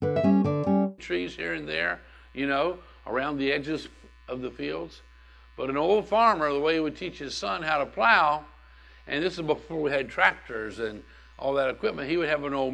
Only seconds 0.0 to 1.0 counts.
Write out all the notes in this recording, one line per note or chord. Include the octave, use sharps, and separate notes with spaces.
D3 B4
E5
G3 C#4
D3 D5
G3 C#4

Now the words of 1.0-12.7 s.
trees here and there, you know, around the edges of the fields. But an old farmer, the way he would teach his son how to plow, and this is before we had tractors and all that equipment, he would have an old